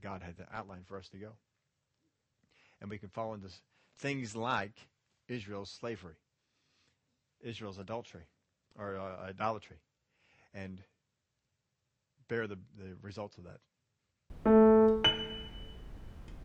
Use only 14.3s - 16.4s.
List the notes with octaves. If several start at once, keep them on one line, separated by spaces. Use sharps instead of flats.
A3
F#7